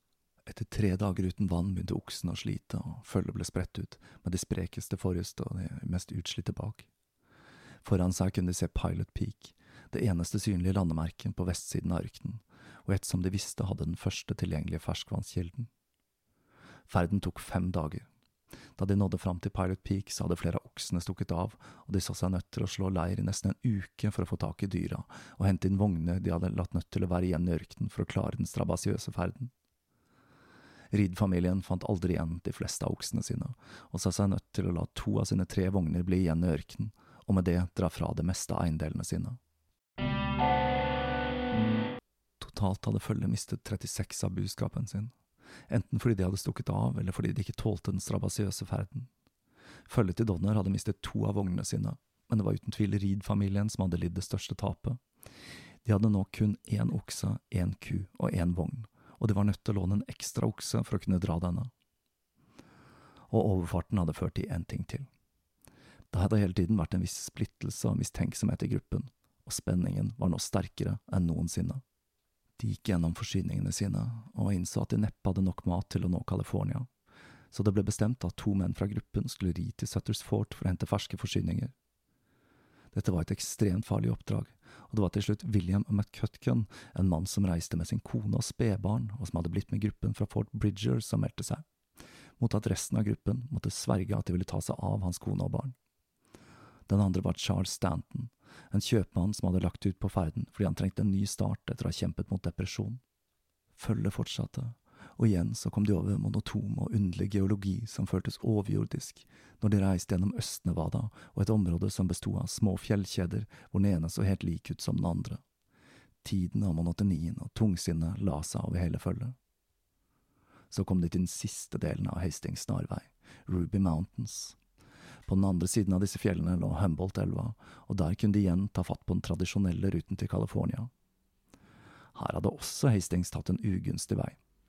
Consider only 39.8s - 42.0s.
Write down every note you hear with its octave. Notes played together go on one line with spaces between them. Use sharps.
C#2 B2 G3
B3 D4 C5 F#5 A5
A2 A3